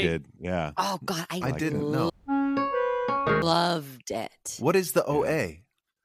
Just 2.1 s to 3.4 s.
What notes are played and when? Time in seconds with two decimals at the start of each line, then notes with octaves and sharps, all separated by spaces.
2.29 C#4
2.57 C#5
2.72 B4 C5
3.08 C#4
3.27 D2 D#3 G#3 A#4